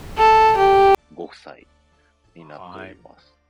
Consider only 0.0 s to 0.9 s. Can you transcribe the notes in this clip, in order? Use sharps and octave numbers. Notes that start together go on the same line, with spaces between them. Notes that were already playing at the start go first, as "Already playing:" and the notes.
A4
G4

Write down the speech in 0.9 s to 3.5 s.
ご夫妻になっております。